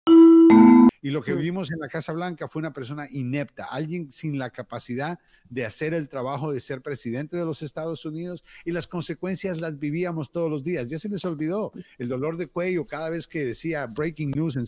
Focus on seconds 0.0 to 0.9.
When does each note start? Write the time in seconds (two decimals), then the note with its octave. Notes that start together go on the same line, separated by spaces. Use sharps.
0.07 E4
0.50 A3 B3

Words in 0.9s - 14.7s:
Y lo que vimos en la Casa Blanca fue una persona inepta, alguien sin la capacidad de hacer el trabajo de ser presidente de los Estados Unidos y las consecuencias las vivíamos todos los días. Ya se les olvidó el dolor de cuello cada vez que decía breaking news en